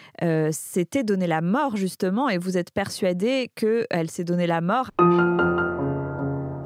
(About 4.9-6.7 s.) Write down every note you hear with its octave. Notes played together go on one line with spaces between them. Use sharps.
F3 D#6
F6
F2 F6
F6
C#3
C#3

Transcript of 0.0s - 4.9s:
euh, s'était donné la mort justement et vous êtes persuadé qu'elle s'est donné la mort